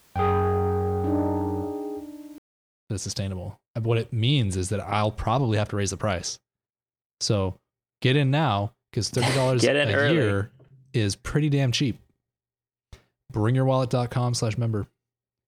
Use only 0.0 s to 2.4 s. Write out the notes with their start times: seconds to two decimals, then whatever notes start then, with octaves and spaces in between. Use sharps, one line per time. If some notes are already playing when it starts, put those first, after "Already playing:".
0.16 F#2 G#4 G5
1.04 D4 D#4